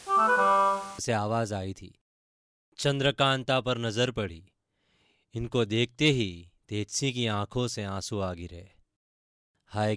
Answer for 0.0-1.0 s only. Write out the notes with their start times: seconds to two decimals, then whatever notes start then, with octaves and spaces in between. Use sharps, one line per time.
0.08 G4
0.18 A3
0.28 B4
0.37 G3